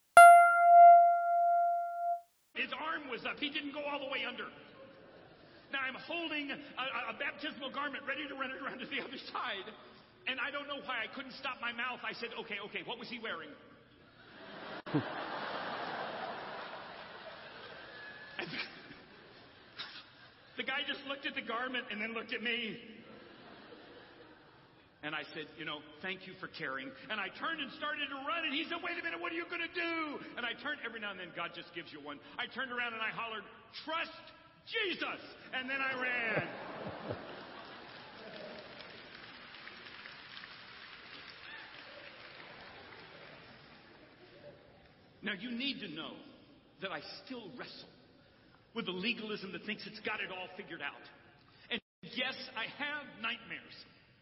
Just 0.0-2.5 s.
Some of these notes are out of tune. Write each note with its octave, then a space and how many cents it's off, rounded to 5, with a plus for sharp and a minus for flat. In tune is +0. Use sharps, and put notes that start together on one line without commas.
F5 -15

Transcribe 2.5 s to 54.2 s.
His arm was up. He didn't go all the way under. Now I'm holding a, a baptismal garment, ready to run it around to the other side. And I don't know why I couldn't stop my mouth. I said, okay, okay, what was he wearing? the guy just looked at the garment and then looked at me. And I said, you know, thank you for caring. And I turned and started to run, and he said, wait a minute, what are you going to do? And I turned, every now and then, God just gives you one. I turned around and I hollered, trust Jesus! And then I ran. Now, you need to know that I still wrestle with the legalism that thinks it's got it all figured out. And yes, I have nightmares